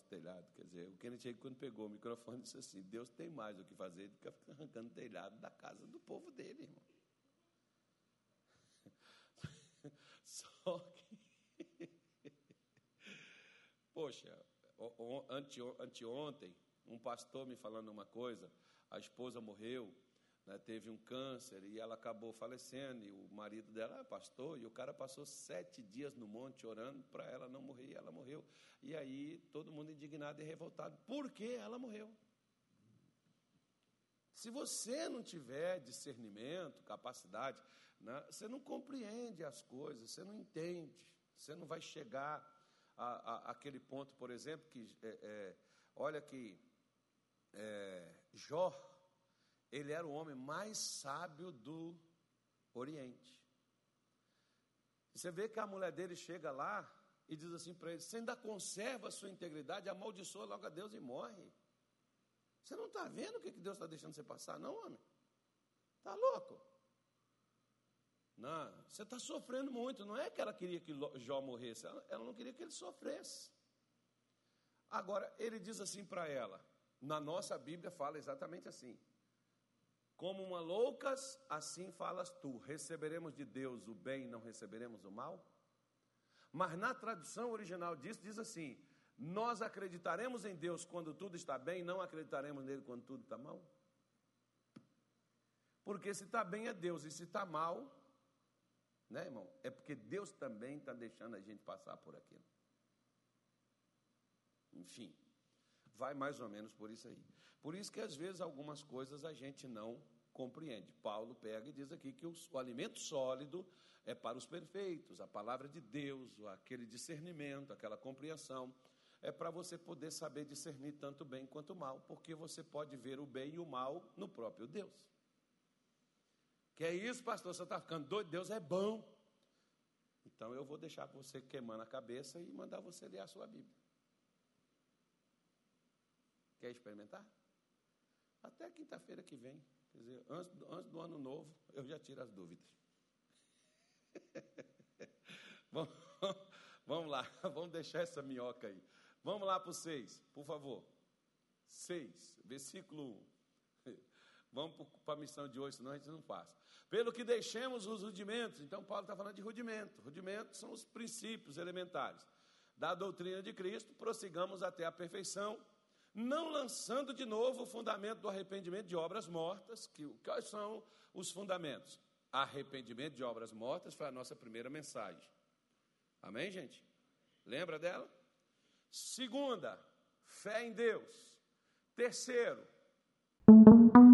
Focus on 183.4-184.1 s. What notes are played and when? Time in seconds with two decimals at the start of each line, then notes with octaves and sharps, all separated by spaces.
183.48 A3
183.67 A3
183.71 A#3
183.95 B3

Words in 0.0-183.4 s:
telhado. Quer dizer, o Kenneth quando pegou o microfone, disse assim: Deus tem mais o que fazer do que ficar arrancando telhado da casa do povo dele, irmão. Só que. Poxa, ante, anteontem, um pastor me falando uma coisa, a esposa morreu, né, teve um câncer e ela acabou falecendo, e o marido dela é pastor, e o cara passou sete dias no monte orando para ela não morrer, e ela morreu. E aí todo mundo indignado e revoltado, por que ela morreu? Se você não tiver discernimento, capacidade, né, você não compreende as coisas, você não entende, você não vai chegar àquele ponto, por exemplo, que é, é, olha que é, Jó, ele era o homem mais sábio do Oriente. Você vê que a mulher dele chega lá e diz assim para ele: Você ainda conserva a sua integridade, amaldiçoa logo a Deus e morre. Você não está vendo o que Deus está deixando você passar, não, homem? Está louco? Não, você está sofrendo muito. Não é que ela queria que Jó morresse, ela, ela não queria que ele sofresse. Agora, ele diz assim para ela, na nossa Bíblia fala exatamente assim: Como uma loucas, assim falas tu. Receberemos de Deus o bem e não receberemos o mal? Mas na tradução original disso, diz assim: Nós acreditaremos em Deus quando tudo está bem, não acreditaremos nele quando tudo está mal? Porque se está bem é Deus, e se está mal, né, irmão? É porque Deus também está deixando a gente passar por aquilo. Enfim, vai mais ou menos por isso aí. Por isso que às vezes algumas coisas a gente não compreende. Paulo pega e diz aqui que o, o alimento sólido é para os perfeitos, a palavra de Deus, aquele discernimento, aquela compreensão, é para você poder saber discernir tanto bem quanto mal, porque você pode ver o bem e o mal no próprio Deus. Que é isso, pastor? Você está ficando doido? Deus é bom. Então eu vou deixar você queimando a cabeça e mandar você ler a sua Bíblia. Quer experimentar? Até quinta-feira que vem. Quer dizer, antes, antes do ano novo, eu já tiro as dúvidas. vamos, vamos lá, vamos deixar essa minhoca aí. Vamos lá para o 6, por favor. 6, versículo 1. Vamos para a missão de hoje, senão a gente não passa. Pelo que deixemos os rudimentos. Então, Paulo está falando de rudimento. Rudimentos são os princípios elementares da doutrina de Cristo. Prossigamos até a perfeição, não lançando de novo o fundamento do arrependimento de obras mortas. Que, quais são os fundamentos? Arrependimento de obras mortas foi a nossa primeira mensagem. Amém, gente? Lembra dela? Segunda, fé em Deus. Terceiro,